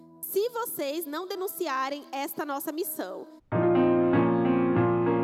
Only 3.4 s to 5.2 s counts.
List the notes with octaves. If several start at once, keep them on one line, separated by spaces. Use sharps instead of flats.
A#2 F3 D#4
F4
C4 D#4
A#2 F3 A#3 C#4
C4
A#2 F3
A#3 C#4